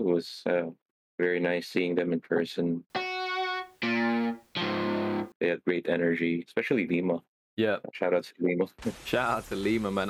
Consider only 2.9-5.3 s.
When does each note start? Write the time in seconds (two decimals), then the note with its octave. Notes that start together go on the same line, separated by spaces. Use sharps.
2.96 F#4
3.83 A#2
4.57 G#2 F3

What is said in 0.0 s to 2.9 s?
It was uh, very nice seeing them in person.